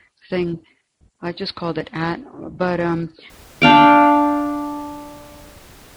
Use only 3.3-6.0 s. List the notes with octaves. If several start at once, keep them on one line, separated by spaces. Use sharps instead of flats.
D4 F5 G5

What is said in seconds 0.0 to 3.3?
thing? I just called it at. But um,